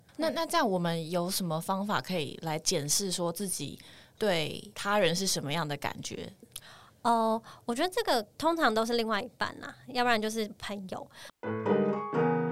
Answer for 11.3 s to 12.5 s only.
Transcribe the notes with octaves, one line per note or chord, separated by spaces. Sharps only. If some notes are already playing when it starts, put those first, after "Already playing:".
A2 B4
D3 G3 G#3 D#4 A#4 B4
G#4 C#6
C#3 E3 B3 A#4 C#5 G#5